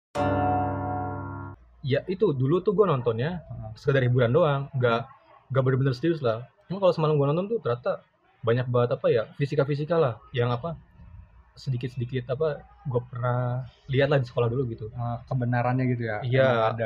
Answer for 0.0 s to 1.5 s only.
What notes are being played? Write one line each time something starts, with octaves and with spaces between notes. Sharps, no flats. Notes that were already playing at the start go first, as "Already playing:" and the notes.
C#2 G2 D3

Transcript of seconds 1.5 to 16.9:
ya itu dulu tuh gue nontonnya Heeh. sekedar hiburan doang nggak nggak bener-bener serius lah cuma kalau semalam gue nonton tuh ternyata banyak banget apa ya fisika-fisika lah yang apa sedikit-sedikit apa gue pernah lihat lah di sekolah dulu gitu. Eh, kebenarannya gitu ya. iya ada.